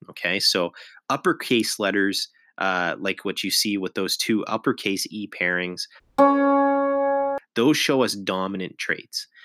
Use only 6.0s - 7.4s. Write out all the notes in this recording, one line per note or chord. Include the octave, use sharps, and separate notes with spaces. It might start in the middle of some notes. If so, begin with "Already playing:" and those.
C#4